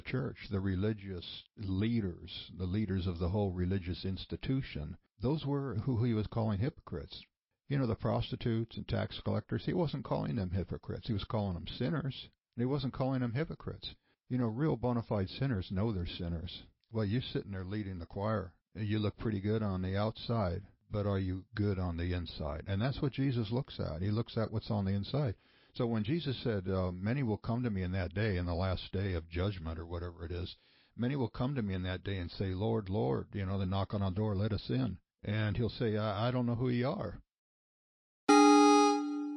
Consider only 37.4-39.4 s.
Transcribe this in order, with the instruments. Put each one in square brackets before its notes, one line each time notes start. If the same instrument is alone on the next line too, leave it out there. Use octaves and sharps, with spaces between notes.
[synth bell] D4 [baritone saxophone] G#4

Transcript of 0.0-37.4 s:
church, the religious leaders, the leaders of the whole religious institution. Those were who he was calling hypocrites. You know, the prostitutes and tax collectors, he wasn't calling them hypocrites. He was calling them sinners, and he wasn't calling them hypocrites. You know, real bona fide sinners know they're sinners. Well, you're sitting there leading the choir. You look pretty good on the outside, but are you good on the inside? And that's what Jesus looks at. He looks at what's on the inside. So when Jesus said, uh, Many will come to me in that day, in the last day of judgment or whatever it is, many will come to me in that day and say, Lord, Lord, you know, they knock on our door, let us in. And he'll say, I, I don't know who you are.